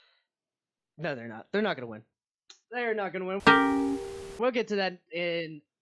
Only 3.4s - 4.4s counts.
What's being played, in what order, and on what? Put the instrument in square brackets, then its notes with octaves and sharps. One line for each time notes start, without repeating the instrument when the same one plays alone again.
[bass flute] C#4 [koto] G4 A#4